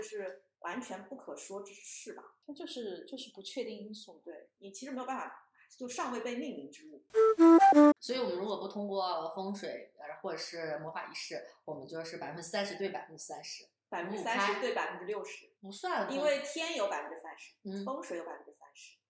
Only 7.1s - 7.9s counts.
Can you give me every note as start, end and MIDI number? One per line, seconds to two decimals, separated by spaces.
7.15 7.31 69
7.38 7.57 64
7.60 7.72 79
7.74 7.89 62